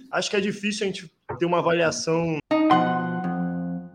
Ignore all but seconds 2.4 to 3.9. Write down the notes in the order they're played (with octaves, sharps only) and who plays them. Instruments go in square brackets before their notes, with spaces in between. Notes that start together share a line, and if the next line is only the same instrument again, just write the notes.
[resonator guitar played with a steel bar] D#4
[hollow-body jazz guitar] B2 F3 C6 [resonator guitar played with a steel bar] F#5
[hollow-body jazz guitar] F2